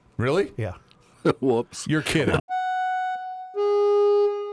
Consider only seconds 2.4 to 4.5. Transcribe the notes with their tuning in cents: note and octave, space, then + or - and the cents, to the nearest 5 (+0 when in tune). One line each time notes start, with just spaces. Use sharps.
F#5 +5
G#4 -20